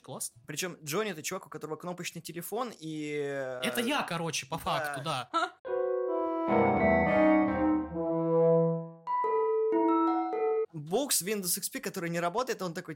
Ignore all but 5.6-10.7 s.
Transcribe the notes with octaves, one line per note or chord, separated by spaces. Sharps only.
F#4 B4 C5
E4
G2 C3 G#3 A#3 D4 A#4 F#5
E2 G3 A3 B6
C#4 D#4 D5
D#2 C4 D#4
E3
B5
A4
E4
E6
F#5
A4